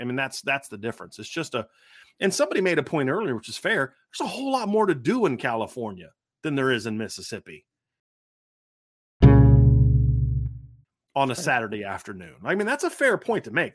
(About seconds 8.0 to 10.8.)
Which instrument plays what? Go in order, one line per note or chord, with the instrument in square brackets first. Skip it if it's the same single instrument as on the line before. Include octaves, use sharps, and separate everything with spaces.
[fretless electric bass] C2 A#2 C#3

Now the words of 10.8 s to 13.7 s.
on a Saturday afternoon. I mean, that's a fair point to make.